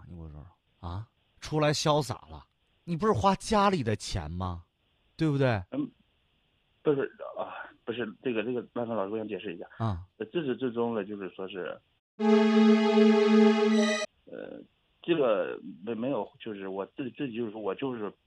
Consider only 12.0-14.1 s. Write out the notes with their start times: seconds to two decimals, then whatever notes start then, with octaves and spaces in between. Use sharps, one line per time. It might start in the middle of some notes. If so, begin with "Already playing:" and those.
12.18 A3 G#4
13.69 D#5 B6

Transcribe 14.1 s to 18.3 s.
呃，这个没没有，就是我自己自己就是说我就是